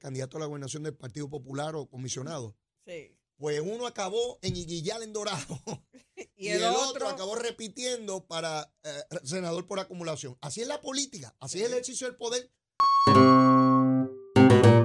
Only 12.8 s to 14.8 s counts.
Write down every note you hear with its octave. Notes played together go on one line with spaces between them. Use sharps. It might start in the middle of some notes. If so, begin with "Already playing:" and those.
Already playing: C#6
C#3
C3
C3
B2
A#2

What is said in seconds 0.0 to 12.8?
candidato a la gobernación del Partido Popular o comisionado. Sí. Pues uno acabó en Iguillal en Dorado Y, y, el, otro, acabó repitiendo para eh, senador por acumulación. Así es la política, así es el ejercicio del poder.